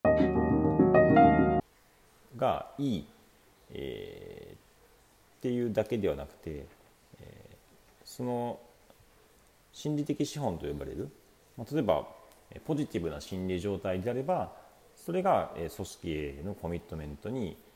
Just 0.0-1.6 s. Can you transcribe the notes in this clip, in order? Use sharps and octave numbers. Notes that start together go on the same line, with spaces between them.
D#2 D#5
F#3
D#2
D#3
D#2
F#3
D#2 D#5
D#3
F5
D#2
F#3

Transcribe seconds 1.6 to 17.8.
がいい、えー、っていうだけではなくて、えー、その心理的資本と呼ばれる、まあ、例えばポジティブな心理状態であればそれが組織へのコミットメントに、